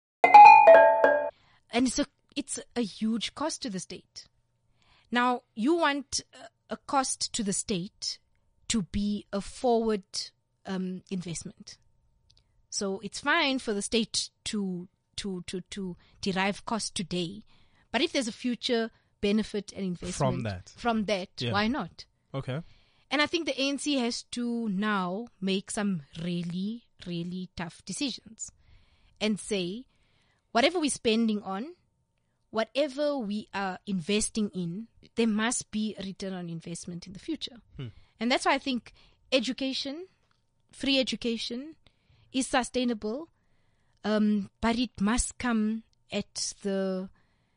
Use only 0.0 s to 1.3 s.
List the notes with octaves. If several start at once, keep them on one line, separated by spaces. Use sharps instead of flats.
F#5
G#5
A5
E5
D5
D5